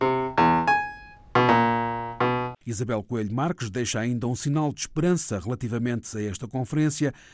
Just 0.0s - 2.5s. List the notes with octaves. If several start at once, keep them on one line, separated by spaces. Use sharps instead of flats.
C3
E2
G#5
B2
A#2
B2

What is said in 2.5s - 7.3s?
Isabel Coelho Marques deixa ainda um sinal de esperança relativamente a esta conferência,